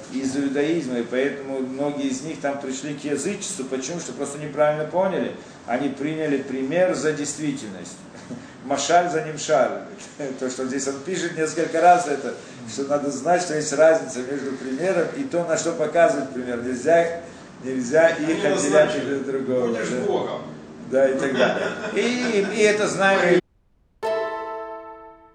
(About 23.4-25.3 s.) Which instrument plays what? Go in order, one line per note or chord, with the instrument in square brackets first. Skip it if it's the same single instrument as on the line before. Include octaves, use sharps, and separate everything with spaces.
[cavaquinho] E4 E5 C6 [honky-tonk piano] A4